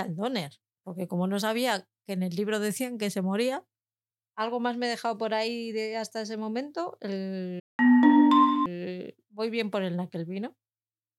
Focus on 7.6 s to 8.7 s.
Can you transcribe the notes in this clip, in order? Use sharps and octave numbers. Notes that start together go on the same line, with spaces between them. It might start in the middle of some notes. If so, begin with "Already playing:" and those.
B3
D4
C6